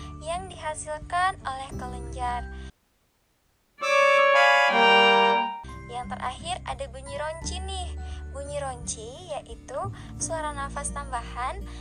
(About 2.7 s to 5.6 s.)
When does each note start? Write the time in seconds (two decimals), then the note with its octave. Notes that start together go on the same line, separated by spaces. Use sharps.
3.82 C#5 D5 D6 E6
4.35 F5 G#5 B5
4.71 G3 A#3 G5 A#5